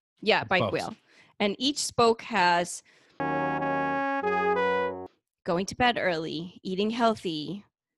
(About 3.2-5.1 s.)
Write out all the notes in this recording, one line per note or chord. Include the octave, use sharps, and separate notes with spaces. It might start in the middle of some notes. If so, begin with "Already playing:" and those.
Already playing: D#2 D#3 F#3 C#4
C#4
F#2 F#3 G#4
B4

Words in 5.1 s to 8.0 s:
going to bed early, eating healthy,